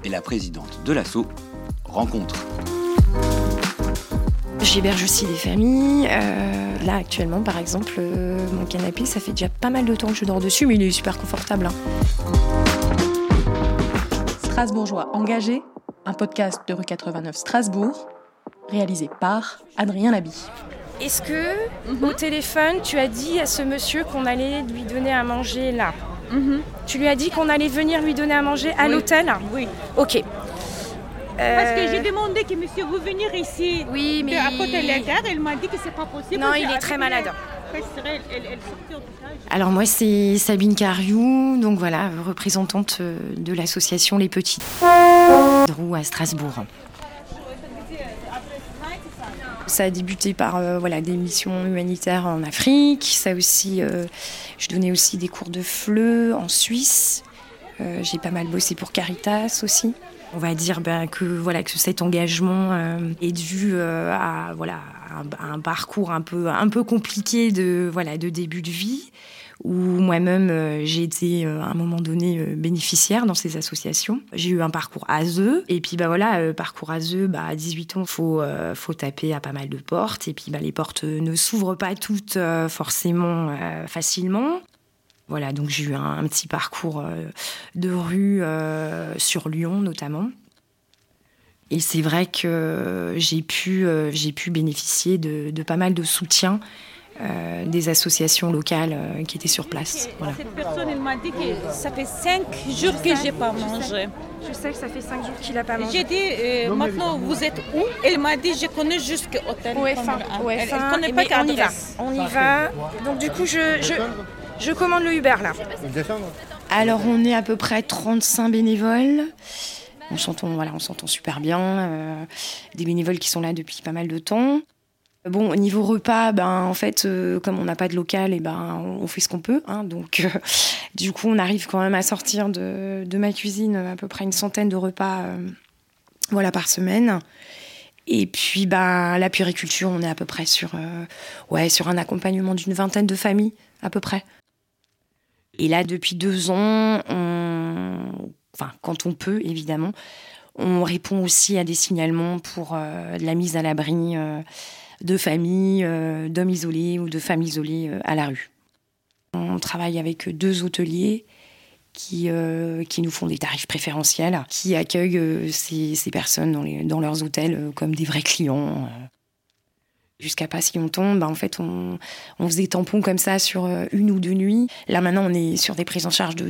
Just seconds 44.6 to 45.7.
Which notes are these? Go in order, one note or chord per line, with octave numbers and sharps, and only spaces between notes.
F4
C#4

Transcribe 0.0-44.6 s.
est la présidente de l'assaut. Rencontre. J'héberge aussi des familles. Euh, là, actuellement, par exemple, euh, mon canapé, ça fait déjà pas mal de temps que je dors dessus, mais il est super confortable. hein. Strasbourgeois engagé, un podcast de rue 89 Strasbourg, réalisé par Adrien Labi. Est-ce que au téléphone tu as dit à ce monsieur qu'on allait lui donner à manger là Tu lui as dit qu'on allait venir lui donner à manger à Oui. l'hôtel Oui. Ok. Parce Euh, que j'ai demandé que monsieur vous venir ici Oui, mais à côté de la gare, elle m'a dit que c'est pas possible. Non, il est très malade. Alors moi, c'est Sabine Cariou, donc voilà, représentante euh, de l'association Les Petits